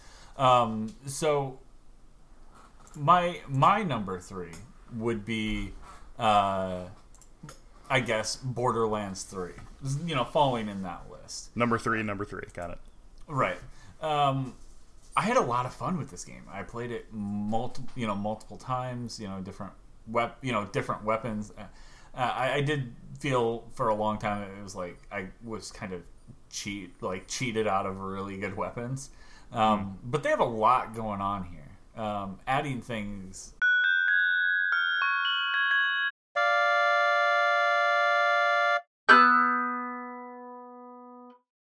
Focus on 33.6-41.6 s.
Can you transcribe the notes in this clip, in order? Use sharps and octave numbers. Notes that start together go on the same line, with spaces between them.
F#6
G6
G#6
F6
C#6
F#7
G#6
G#6
D5 F5
B3 E6 F#6 G6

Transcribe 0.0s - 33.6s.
Um, so my my number three would be, uh, I guess, Borderlands Three. You know, falling in that list. Number three, number three. Got it. Right. Um, I had a lot of fun with this game. I played it multiple, you know, multiple times. You know, different wep, you know, different weapons. Uh, I, I did feel for a long time it was like I was kind of cheat, like cheated out of really good weapons. Um, But they have a lot going on here. Um, adding things